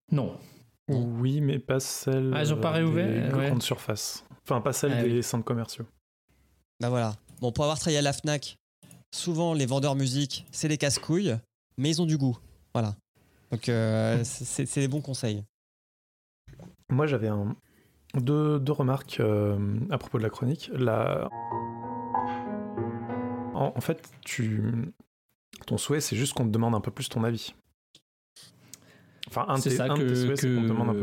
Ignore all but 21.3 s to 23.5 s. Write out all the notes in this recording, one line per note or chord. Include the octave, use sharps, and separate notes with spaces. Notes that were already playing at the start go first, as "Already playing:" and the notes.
Already playing: A#2 F4 G#5 A#5
A#2 A#5
B3
B3 G#5
G#3
A#2
B3